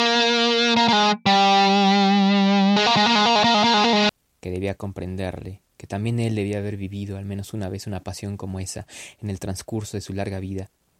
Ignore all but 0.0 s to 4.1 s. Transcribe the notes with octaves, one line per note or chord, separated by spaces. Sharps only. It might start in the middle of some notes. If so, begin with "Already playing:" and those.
Already playing: A#3
A#3
A#3
G#3
G3
G#3
A#3
G#3
A#3
G#3
A#3
G#3
A#3
G#3
A#3
G#3
A#3
G#3